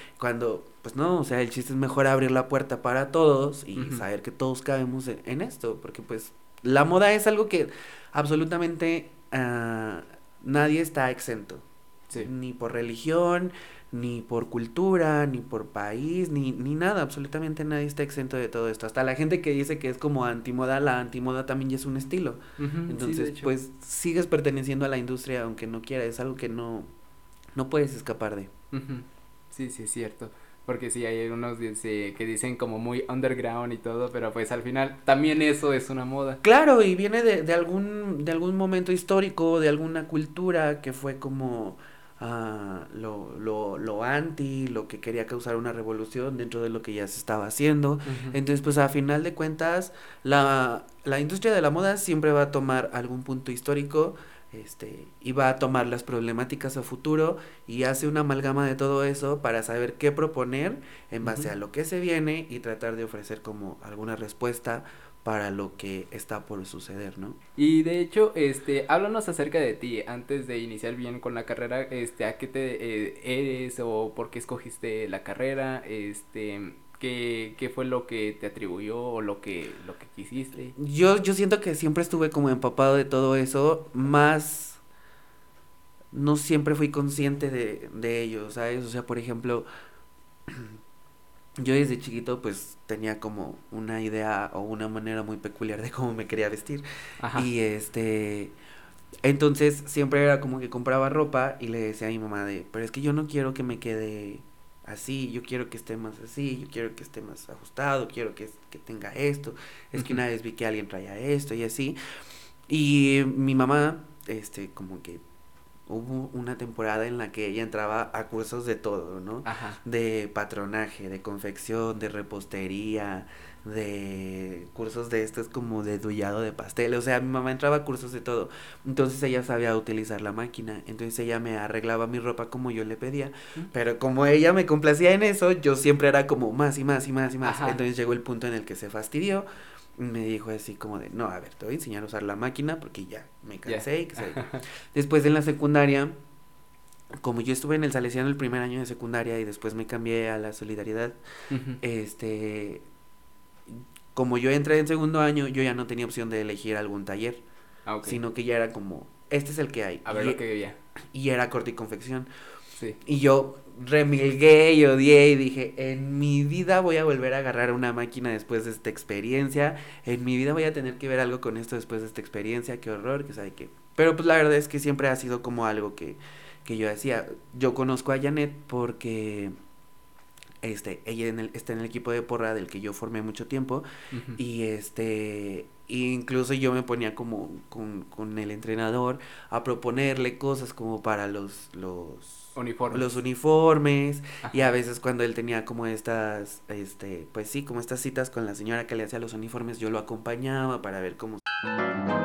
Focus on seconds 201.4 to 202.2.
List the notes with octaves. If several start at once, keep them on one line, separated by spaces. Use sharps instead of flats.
G#5 E6 F#6 G6
A2 B4 A5
F#3 C#4 D5 E5 F5
G2
E3 G#3 B3 D#4 G#4 C5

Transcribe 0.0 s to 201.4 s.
cuando, pues no, o sea, el chiste es mejor abrir la puerta para todos y saber que todos cabemos en, en esto, porque pues la moda es algo que absolutamente ah, nadie está exento, Sí. ni por religión, ni por cultura, ni por país, ni, ni nada, absolutamente nadie está exento de todo esto. Hasta la gente que dice que es como antimoda, la antimoda también ya es un estilo. Entonces, pues sigues perteneciendo a la industria aunque no quieras, es algo que no, no puedes escapar de. Sí, sí, es cierto. Porque sí, hay unos que dicen como muy underground y todo, pero pues al final también eso es una moda. Claro, y viene de, de algún, de algún momento histórico, de alguna cultura que fue como ah, lo, lo, lo anti, lo que quería causar una revolución dentro de lo que ya se estaba haciendo. Entonces, pues a final de cuentas, la, la industria de la moda siempre va a tomar algún punto histórico este, y va a tomar las problemáticas a futuro y hace una amalgama de todo eso para saber qué proponer en base a lo que se viene y tratar de ofrecer como alguna respuesta para lo que está por suceder, ¿no? Y de hecho, este, háblanos acerca de ti, antes de iniciar bien con la carrera, este, a qué te eh, eres o por qué escogiste la carrera, este, qué, qué fue lo que te atribuyó o lo que, lo que quisiste. Yo, yo siento que siempre estuve como empapado de todo eso, más no siempre fui consciente de, de ello, ¿sabes? O sea, por ejemplo, yo desde chiquito pues tenía como una idea o una manera muy peculiar de cómo me quería vestir. Ajá. Y este, entonces siempre era como que compraba ropa y le decía a mi mamá de, pero es que yo no quiero que me quede así, yo quiero que esté más así, yo quiero que esté más ajustado, quiero que, que tenga esto, es que una vez vi que alguien traía esto y así. Y mi mamá, este, como que hubo una temporada en la que ella entraba a cursos de todo, ¿no? Ajá. de patronaje, de confección, de repostería, de cursos de estos como de dullado de pastel, o sea, mi mamá entraba a cursos de todo, entonces ella sabía utilizar la máquina, entonces ella me arreglaba mi ropa como yo le pedía, Mm. pero como ella me complacía en eso, yo siempre era como más y más y más y más, Ajá. entonces llegó el punto en el que se fastidió, me dijo así como de, no, a ver, te voy a enseñar a usar la máquina porque ya me cansé y que se... Después en la secundaria, como yo estuve en el Salesiano el primer año de secundaria y después me cambié a la Solidaridad, este, como yo entré en segundo año, yo ya no tenía opción de elegir algún taller, Ah, sino que ya era como, este es el que hay. A ver y, lo que veía. y era corte y confección. Sí. Y yo remilgué y odié y dije, en mi vida voy a volver a agarrar una máquina después de esta experiencia, en mi vida voy a tener que ver algo con esto después de esta experiencia, qué horror, que sabe qué. Pero pues la verdad es que siempre ha sido como algo que, que yo hacía. Yo conozco a Janet porque este, ella en el, está en el equipo de porra del que yo formé mucho tiempo y este incluso yo me ponía como con, con el entrenador a proponerle cosas como para los los Uniformes. los uniformes y a veces cuando él tenía como estas este pues sí como estas citas con la señora que le hacía los uniformes yo lo acompañaba para ver cómo